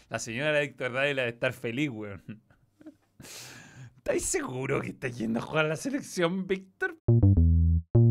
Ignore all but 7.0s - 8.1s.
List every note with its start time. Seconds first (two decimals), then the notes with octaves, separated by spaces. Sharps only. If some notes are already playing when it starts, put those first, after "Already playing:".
7.08 A#2
7.23 G2
7.37 E2
7.95 A#2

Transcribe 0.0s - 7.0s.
La señora de Víctor Daila de estar feliz, weón. ¿Estáis seguro que estás yendo a jugar a la selección, Víctor?